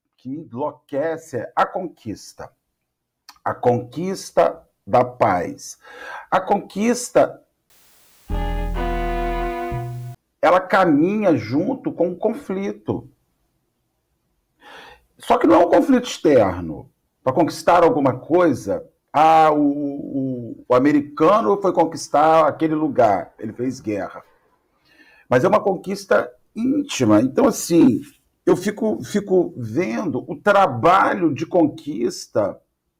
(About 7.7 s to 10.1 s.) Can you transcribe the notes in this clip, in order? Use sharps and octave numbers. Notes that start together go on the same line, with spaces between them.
E1 F3 D4 G#4
B3 F4
B2